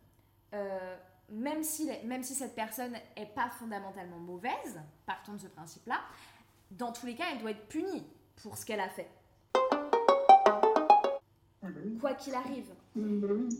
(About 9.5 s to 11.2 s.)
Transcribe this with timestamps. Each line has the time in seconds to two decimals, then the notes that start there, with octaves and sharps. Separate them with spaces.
9.55 C5
9.72 D4
9.93 A#4
10.08 C#5
10.29 G5
10.46 G#3
10.63 A4
10.76 D#4
10.90 G#5
11.04 C#5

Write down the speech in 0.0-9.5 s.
Euh, même si, même si cette personne n'est pas fondamentalement mauvaise, partons de ce principe-là, dans tous les cas, elle doit être punie pour ce qu'elle a fait.